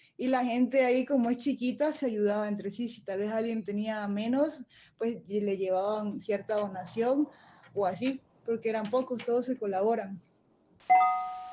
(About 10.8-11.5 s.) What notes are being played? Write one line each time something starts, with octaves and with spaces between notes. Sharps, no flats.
F#5
A#5
D#6